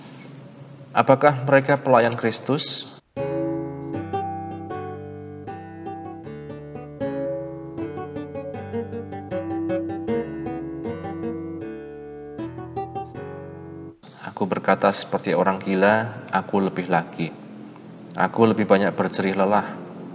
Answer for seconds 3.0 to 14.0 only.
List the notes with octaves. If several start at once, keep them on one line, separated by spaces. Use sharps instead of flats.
E2 C#3 E3 C#4
G2 E3 D4
G4
G4
G2 D3 F#4
G2 E3 G4
G4
F#4
D2 D3
D4
B3
D2 C#3 E3 C#4
F#2 D3 E4
F#4
D4
C#4
G2 D3 B3
A#3
A#3
G3
G2 E3 F#3
G3
F#3
G3
D2 C#3 E3 A#3
B3
F#2 E3 A#3
G3
A#3
D2 D3
E2 B2 E4
F#4
G4
G4
F#2 C#3 E3 F#4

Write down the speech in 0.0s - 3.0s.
Apakah mereka pelayan Kristus?